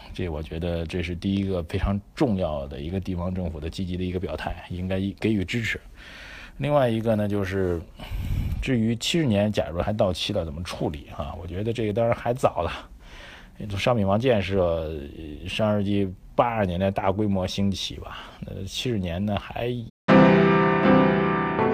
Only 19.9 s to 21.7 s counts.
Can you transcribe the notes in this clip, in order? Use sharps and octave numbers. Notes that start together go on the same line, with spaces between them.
D2 C3 E3 G3 C4
D2 C3 E3 G3 C4
B2 A3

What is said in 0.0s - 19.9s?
这我觉得这是第一个非常重要的一个地方政府的积极的一个表态，应该给予支持。另外一个呢，就是至于七十年假如还到期了怎么处理啊？我觉得这个当然还早了。商品房建设上世纪八十年代大规模兴起吧，呃，七十年呢还